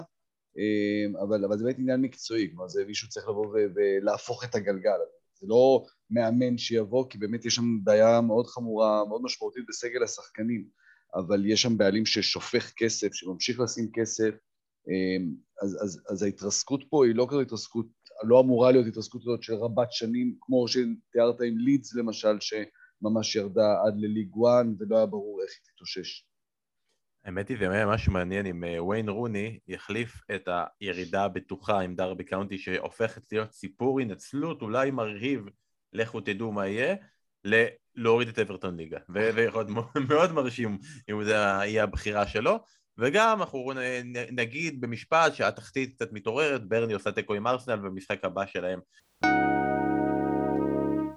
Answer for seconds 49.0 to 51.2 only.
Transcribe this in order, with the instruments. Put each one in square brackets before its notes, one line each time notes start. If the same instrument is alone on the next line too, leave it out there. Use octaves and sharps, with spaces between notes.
[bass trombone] C#2 [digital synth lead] D#4 [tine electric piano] F#5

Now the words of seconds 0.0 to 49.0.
כן. אבל, אבל זה באמת עניין מקצועי, כלומר זה מישהו צריך לבוא ולהפוך את הגלגל, זה לא מאמן שיבוא, כי באמת יש שם בעיה מאוד חמורה, מאוד משמעותית בסגל השחקנים, אבל יש שם בעלים ששופך כסף, שממשיך לשים כסף, אמ, אז, אז, אז ההתרסקות פה היא לא כזו התרסקות, לא אמורה להיות התרסקות כזאת של רבת שנים, כמו שתיארת עם לידס למשל, שממש ירדה עד לליג 1 ולא היה ברור איך היא תתאושש. האמת היא זה ממש מעניין אם אה, ויין רוני יחליף את הירידה הבטוחה עם דרבי קאונטי שהופכת להיות סיפור הנצלות אולי מרהיב לכו תדעו מה יהיה להוריד את אברטון ליגה. ויכול להיות מאוד מרשים אם זה יהיה הבחירה שלו וגם אנחנו נגיד במשפט שהתחתית קצת מתעוררת, ברני עושה תיקו עם ארסנל במשחק הבא שלהם